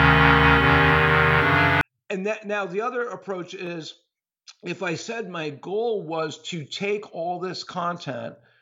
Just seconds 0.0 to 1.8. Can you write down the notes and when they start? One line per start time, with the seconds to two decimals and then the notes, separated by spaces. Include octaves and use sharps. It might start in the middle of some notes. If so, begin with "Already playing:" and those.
Already playing: D2 C3 D#3 C#4
0.58 E2 C3 D#3
1.40 F#2 C#3 E3 D4